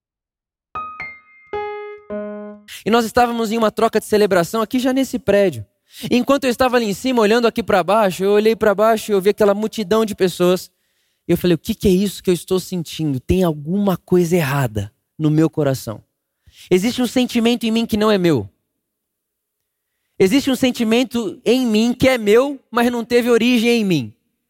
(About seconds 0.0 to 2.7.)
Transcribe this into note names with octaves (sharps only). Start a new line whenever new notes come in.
D#6
C7
G#4
G#3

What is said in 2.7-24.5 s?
E nós estávamos em uma troca de celebração aqui já nesse prédio. E enquanto eu estava ali em cima, olhando aqui para baixo, eu olhei para baixo e eu vi aquela multidão de pessoas. E eu falei: o que, que é isso que eu estou sentindo? Tem alguma coisa errada no meu coração. Existe um sentimento em mim que não é meu. Existe um sentimento em mim que é meu, mas não teve origem em mim.